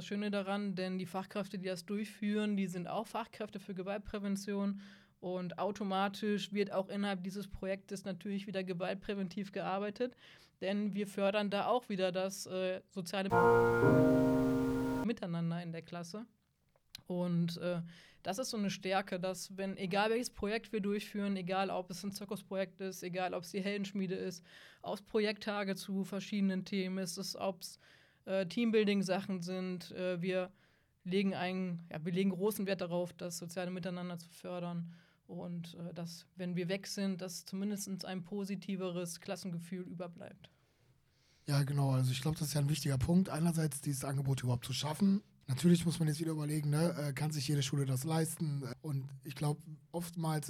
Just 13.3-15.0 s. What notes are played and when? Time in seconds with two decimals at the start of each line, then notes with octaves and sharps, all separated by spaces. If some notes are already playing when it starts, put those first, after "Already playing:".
Already playing: A#2 F3 A#4
13.82 C3 D#3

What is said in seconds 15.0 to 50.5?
Miteinander in der Klasse. Und äh, das ist so eine Stärke, dass wenn, egal welches Projekt wir durchführen, egal ob es ein Zirkusprojekt ist, egal ob es die Heldenschmiede ist, ob es Projekttage zu verschiedenen Themen ist, ob es äh, Teambuilding-Sachen sind, äh, wir legen einen, ja, wir legen großen Wert darauf, das soziale Miteinander zu fördern und äh, dass, wenn wir weg sind, dass zumindest ein positiveres Klassengefühl überbleibt. Ja, genau. Also ich glaube, das ist ja ein wichtiger Punkt. Einerseits dieses Angebot überhaupt zu schaffen, Natürlich muss man jetzt wieder überlegen, ne, äh, kann sich jede Schule das leisten? Und ich glaube, oftmals